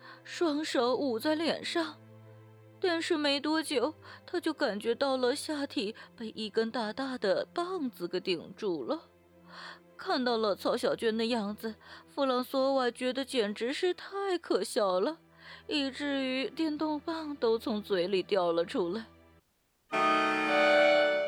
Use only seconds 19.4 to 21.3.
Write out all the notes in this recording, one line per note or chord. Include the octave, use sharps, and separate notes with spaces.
D#3 F#3 A3 D#5
D5 F#5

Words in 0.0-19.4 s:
双手捂在脸上。但是没多久，她就感觉到了下体被一根大大的棒子给顶住了。看到了曹小娟的样子，弗朗索瓦觉得简直是太可笑了。以至于电动棒都从嘴里掉了出来，